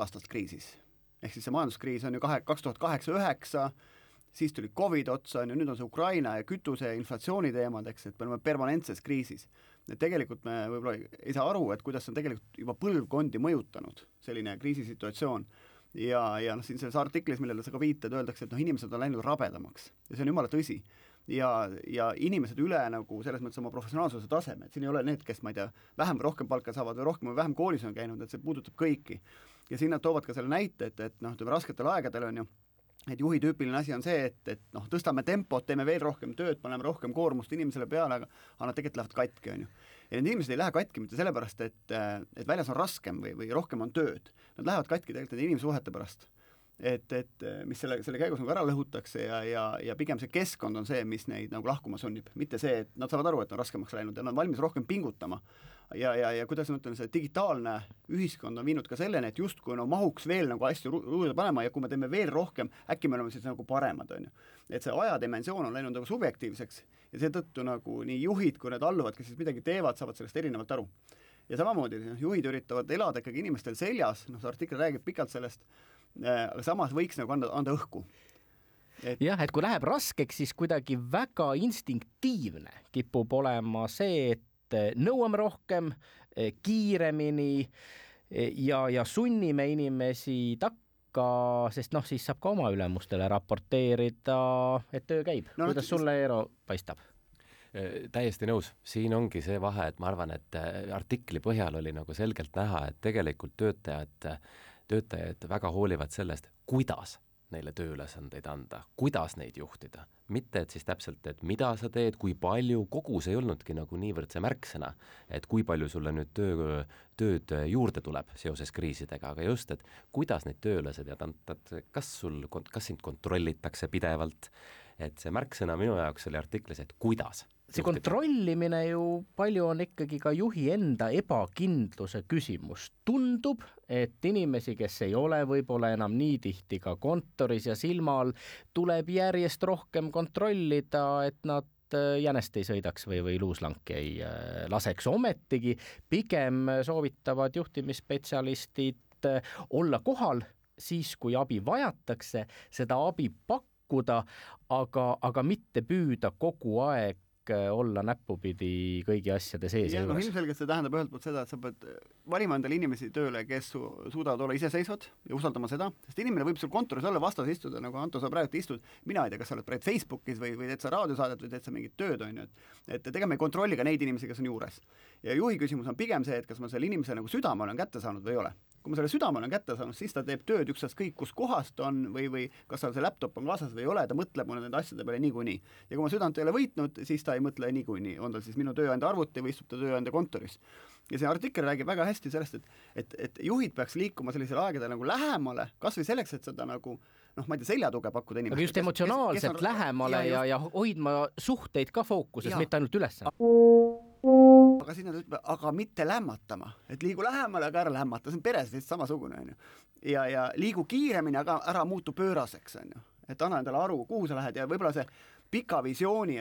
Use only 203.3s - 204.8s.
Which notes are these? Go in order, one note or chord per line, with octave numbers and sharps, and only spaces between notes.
A#3
C4